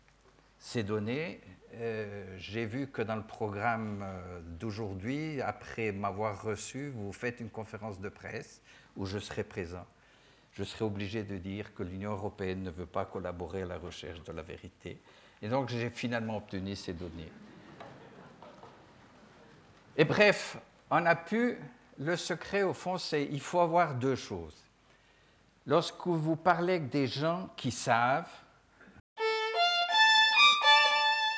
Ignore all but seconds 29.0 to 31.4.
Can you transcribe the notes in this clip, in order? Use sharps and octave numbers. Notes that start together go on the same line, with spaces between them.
A4
F5
A5 A6
D6 D#6
D5 A5
A5